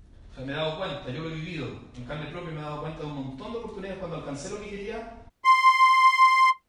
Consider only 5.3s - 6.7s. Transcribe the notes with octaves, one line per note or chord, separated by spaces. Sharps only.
C6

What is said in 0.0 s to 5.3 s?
Me he dado cuenta, yo lo he vivido en carne propia, me he dado cuenta de un montón de oportunidades cuando alcancé lo que quería,